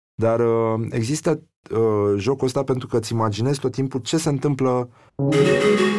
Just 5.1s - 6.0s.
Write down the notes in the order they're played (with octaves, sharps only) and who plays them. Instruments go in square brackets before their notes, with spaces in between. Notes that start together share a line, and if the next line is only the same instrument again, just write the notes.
[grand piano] C#3
D#3
[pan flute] G#4
[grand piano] F#3
[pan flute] F#4
[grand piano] B3
[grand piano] G#3 [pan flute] G#4
[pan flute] F#4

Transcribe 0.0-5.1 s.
dar uh, există uh, jocul ăsta pentru că îți imaginezi tot timpul ce se întâmplă